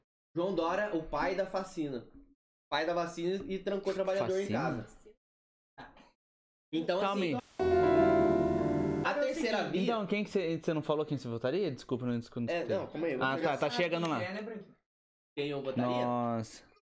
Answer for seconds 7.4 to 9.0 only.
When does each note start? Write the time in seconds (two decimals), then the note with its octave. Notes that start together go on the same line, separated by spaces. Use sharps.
7.59 F1 F#4
7.71 F4
7.79 D3 E4
7.95 G3 F4
8.19 D#2
8.39 F1
8.58 D3
8.78 G3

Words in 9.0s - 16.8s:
a terceira via. Então, quem que você você não falou quem você votaria? Desculpa, não escutei. É, não, calma aí. Ah, tá, tá chegando lá. É, né? Quem eu votaria? Nossa.